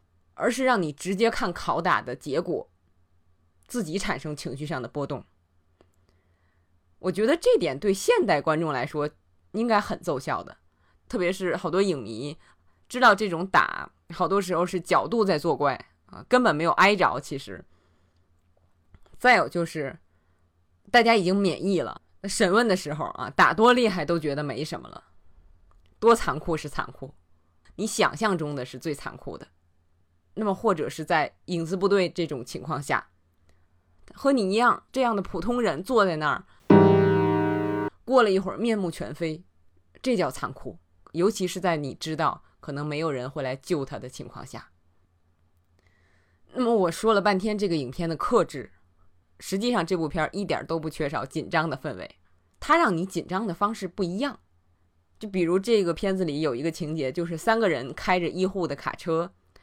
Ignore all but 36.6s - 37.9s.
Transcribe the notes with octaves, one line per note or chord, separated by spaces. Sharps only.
G#2 E3 G3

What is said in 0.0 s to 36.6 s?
而是让你直接看拷打的结果，自己产生情绪上的波动。我觉得这点对现代观众来说应该很奏效的，特别是好多影迷知道这种打好多时候是角度在作怪啊，根本没有挨着。其实，再有就是。大家已经免疫了。审问的时候啊，打多厉害都觉得没什么了，多残酷是残酷，你想象中的是最残酷的。那么，或者是在影子部队这种情况下，和你一样这样的普通人坐在那儿，